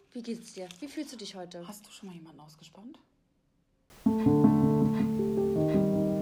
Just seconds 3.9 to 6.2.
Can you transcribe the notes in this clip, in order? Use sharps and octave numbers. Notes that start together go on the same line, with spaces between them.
A3
D3
A3
D3
A3
A3
G4
G4
D#3
G3
D#3